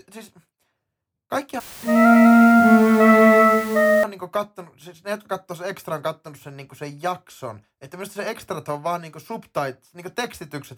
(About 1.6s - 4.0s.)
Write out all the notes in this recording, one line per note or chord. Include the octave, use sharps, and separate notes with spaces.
A#3 D#5
E5
F5
E5
F5
A3
E5
D#5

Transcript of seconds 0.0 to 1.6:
siis kaikkihan